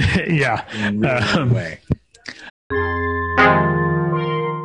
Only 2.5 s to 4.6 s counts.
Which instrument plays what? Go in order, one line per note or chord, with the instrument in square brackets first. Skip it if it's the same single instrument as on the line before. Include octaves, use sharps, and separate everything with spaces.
[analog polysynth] F2 C6 A6 [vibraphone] G#4
[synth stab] C3 G#3 [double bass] D#3 F3
[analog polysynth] A#4 C6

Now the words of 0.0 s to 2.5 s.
yeah. Um, way.